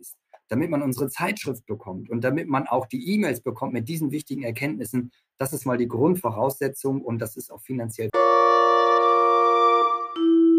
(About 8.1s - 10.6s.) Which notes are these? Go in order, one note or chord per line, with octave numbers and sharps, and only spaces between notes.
F4 A#4 C#5 D5 C#6
D6
E4